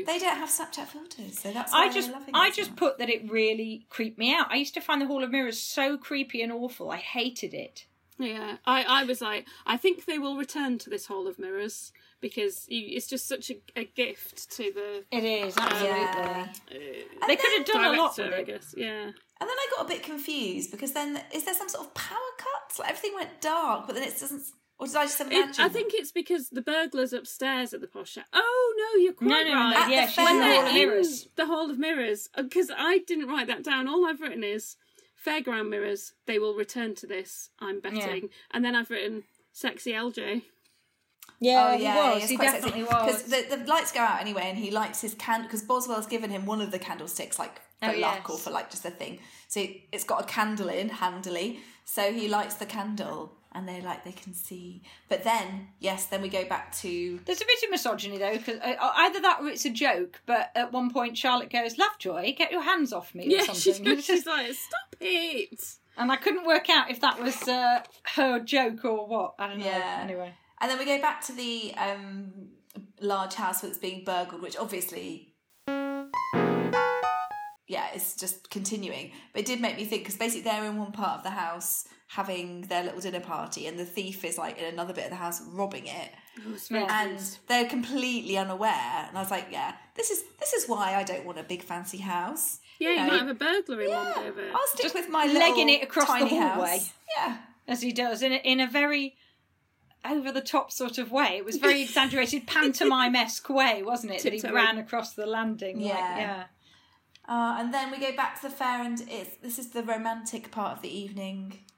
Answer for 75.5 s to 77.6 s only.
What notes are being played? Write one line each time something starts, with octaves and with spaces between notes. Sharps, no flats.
C#4
B5 C6
C3 F3 A#3 B3 D4 G#4
B4 G#5 A5 C#6 F6
F#5 A5 D#6
G#5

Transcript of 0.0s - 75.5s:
don't. They don't have Snapchat filters, so that's why I just loving I it so just much. put that it really creeped me out. I used to find the Hall of Mirrors so creepy and awful. I hated it. Yeah, I, I was like, I think they will return to this Hall of Mirrors because you, it's just such a, a gift to the It is absolutely. Yeah. uh, They could have done a lot director, with I guess. Yeah. And then I got a bit confused because then is there some sort of power cut? Like everything went dark, but then it doesn't. Or did I just imagine? It, I think it's because the burglars upstairs at the posh shack. Oh no, you're quite No, no, no, right. At yeah, the she's in the fair. Hall of in Mirrors. the Hall of Mirrors, uh, because I didn't write that down. All I've written is fairground mirrors. They will return to this. I'm betting, and then I've written sexy LJ. Yeah, Oh yeah, he was. it's He definitely Because was. the, the lights go out anyway, and he lights his candle. Because Boswell's given him one of the candlesticks, like for Oh, luck yes. or for like just a thing. So it's got a candle in handily. So he lights the candle, and they like they can see. But then, yes, then we go back to There's a bit of misogyny though, because uh, either that or it's a joke. But at one point, Charlotte goes, "Lovejoy, get your hands off me," Yeah, she's, something. She's like, stop it. and I couldn't work out if that was uh, her joke or what. I don't know. Yeah. Anyway, And then we go back to the um, large house that's being burgled, which obviously,